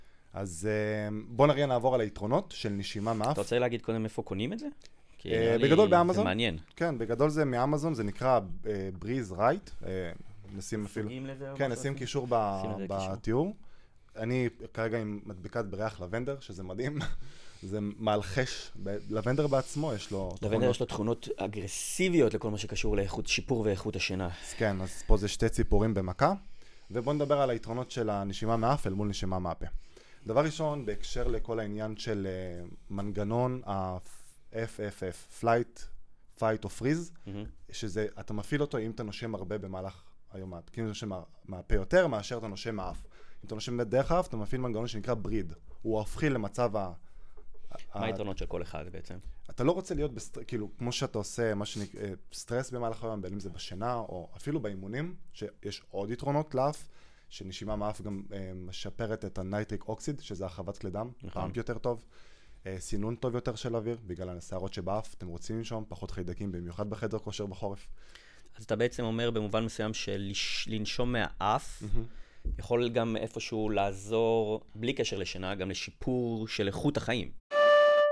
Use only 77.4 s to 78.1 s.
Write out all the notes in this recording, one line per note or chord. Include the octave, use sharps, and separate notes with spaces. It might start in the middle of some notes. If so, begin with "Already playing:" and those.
D5